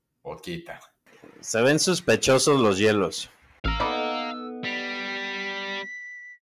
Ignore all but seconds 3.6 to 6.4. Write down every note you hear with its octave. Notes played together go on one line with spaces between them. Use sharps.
A1 F5 A#5 E6 F6
B3 D#4 A4 D5 B5 D6
G3 B6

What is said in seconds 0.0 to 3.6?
o quita? Se ven sospechosos los hielos.